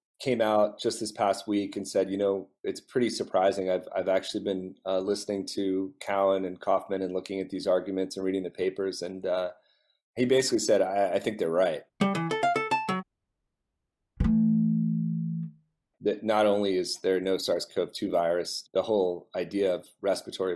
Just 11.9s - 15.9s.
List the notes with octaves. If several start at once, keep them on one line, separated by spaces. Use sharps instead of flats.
G3
E3
A4
F5
A4
A5
F#3
E3 A3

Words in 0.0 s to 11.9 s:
came out just this past week and said, you know, it's pretty surprising. I've I've actually been uh, listening to Cowan and Kaufman and looking at these arguments and reading the papers and uh, he basically said, I, I, think they're right.